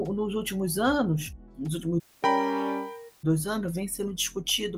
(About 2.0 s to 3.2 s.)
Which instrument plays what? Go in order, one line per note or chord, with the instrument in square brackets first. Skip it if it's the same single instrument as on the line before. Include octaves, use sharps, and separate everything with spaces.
[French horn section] G3 C#4 [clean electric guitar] A#4 [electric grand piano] G5 B5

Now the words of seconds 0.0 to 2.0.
nos últimos anos, nos últimos